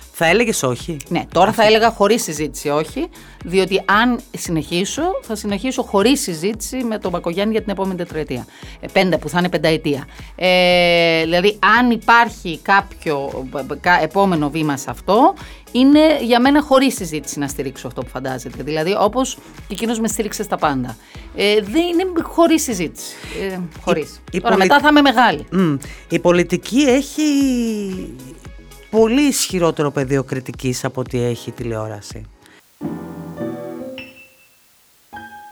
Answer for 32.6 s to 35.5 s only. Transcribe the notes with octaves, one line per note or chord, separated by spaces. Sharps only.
F1 E2 D4
B2 E3 D5
C4
E7
G#5 G6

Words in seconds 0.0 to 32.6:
Θα έλεγες όχι; Ναι, τώρα θα έλεγα χωρίς συζήτηση όχι, διότι αν συνεχίσω, θα συνεχίσω χωρίς συζήτηση με τον Μπακογιάννη για την επόμενη τετραετία. Ε, πέντε που θα είναι πενταετία. Ε, δηλαδή, αν υπάρχει κάποιο επόμενο βήμα σε αυτό, είναι για μένα χωρίς συζήτηση να στηρίξω αυτό που φαντάζεται. Δηλαδή, όπως και εκείνος με στήριξε στα πάντα. Ε, δεν είναι χωρίς συζήτηση. Ε, χωρίς. Τώρα μετά θα είμαι μεγάλη. Η πολιτική έχει πολύ ισχυρότερο πεδίο κριτικής από ό,τι έχει η τηλεόραση